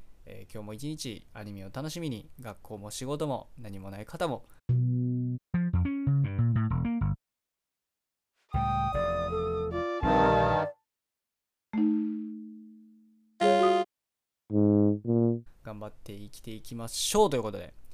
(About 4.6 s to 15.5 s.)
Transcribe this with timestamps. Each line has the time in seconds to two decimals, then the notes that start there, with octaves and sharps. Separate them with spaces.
4.69 B2
5.54 F3
5.73 F2
5.85 C#4
6.07 C#3
6.24 G2
6.38 A#2
6.55 A2
6.70 E1
6.85 A#3
7.01 G1
8.54 C#2 A2 G3 G5 D#6
8.94 F1 E2 D5
9.31 A4
9.72 F4 D5
10.02 A#1 G2 A#2 D3 D#3 C4 A5
10.35 D5
11.73 A3 D#4
13.41 G3 F4 G#4 C#5
13.59 F#4 D#6
14.52 G#2
15.06 A#2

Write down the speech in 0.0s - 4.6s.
え今日も一日アニメを楽しみに学校も仕事も何もない方も